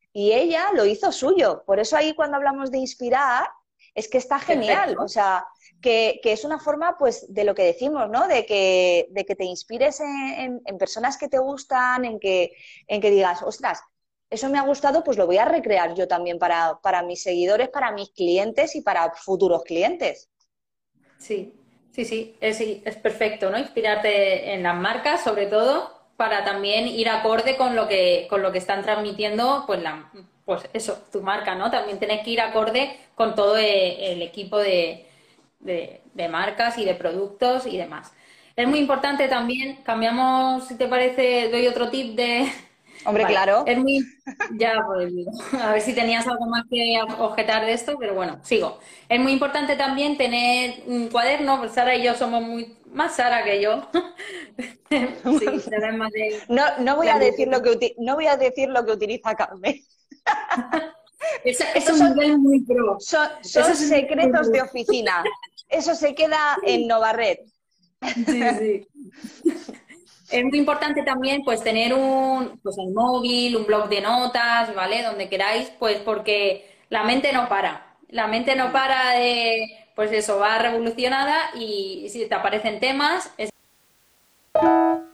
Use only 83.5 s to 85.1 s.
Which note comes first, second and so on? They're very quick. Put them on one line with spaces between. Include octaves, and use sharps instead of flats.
D#5 A5 E4 F#5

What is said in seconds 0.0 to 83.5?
y ella lo hizo suyo. Por eso ahí cuando hablamos de inspirar, es que está genial. O sea, que, es una forma, pues, de lo que decimos, ¿no? De que, de que te inspires en, personas que te gustan, en que, en que digas, ostras, eso me ha gustado, pues lo voy a recrear yo también para, para mis seguidores, para mis clientes y para futuros clientes. Sí, sí, sí, es, es perfecto, ¿no? Inspirarte en las marcas, sobre todo, para también ir acorde con lo que, con lo que están transmitiendo, pues la, pues eso, tu marca, ¿no? También tienes que ir acorde con todo eh, el equipo de, de, marcas y de productos y demás. Es muy importante también, cambiamos, si te parece, doy otro tip de... Hombre, claro. Es muy... Ya, pues, a ver si tenías algo más que objetar de esto, pero bueno, sigo. Es muy importante también tener un cuaderno, pues Sara y yo somos muy... Más Sara que yo. sí, más de... No, no, voy a decir lo que no voy a decir lo que utiliza Carmen. es un nivel muy pro. Son, secretos de oficina. Eso se queda en Novarred. Sí, sí. Es muy importante también pues tener un pues el móvil, un blog de notas, ¿vale? Donde queráis, pues porque la mente no para. La mente no para de, pues eso, va revolucionada y si te aparecen temas, es